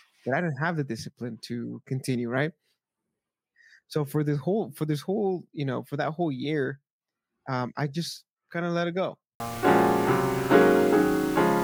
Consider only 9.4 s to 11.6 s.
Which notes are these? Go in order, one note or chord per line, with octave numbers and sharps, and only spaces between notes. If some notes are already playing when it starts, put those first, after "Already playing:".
Already playing: A#2
A#2 F3 G#3 C#4 F#4
C#2 C3 F#3
G#2 F#3 A#3 C#4 G#4
D#3 F#3 C#4 G#4
C#3 F3 G#3 C#4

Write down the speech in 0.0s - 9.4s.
but I didn't have the discipline to continue, right? So for this whole for this whole, you know, for that whole year, um, I just kind of let it go.